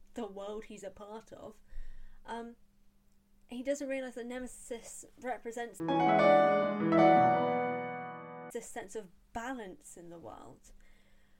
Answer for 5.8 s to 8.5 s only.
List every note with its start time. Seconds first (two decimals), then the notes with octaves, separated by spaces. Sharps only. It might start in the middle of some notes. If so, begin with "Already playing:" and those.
Already playing: E3
5.88 C#4 G#5
6.00 F#5
6.07 G#3 E5
6.19 D5 F#5
6.25 D4
6.44 G#3
6.62 G#3
6.80 E3
6.92 E5
6.98 F#3 D5 F#5
7.16 B2
7.35 B3